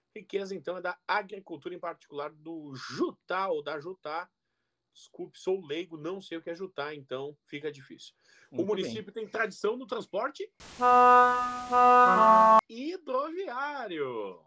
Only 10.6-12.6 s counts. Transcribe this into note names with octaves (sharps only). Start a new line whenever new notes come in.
B3
B3
F#3
A3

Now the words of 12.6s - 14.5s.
hidroviário.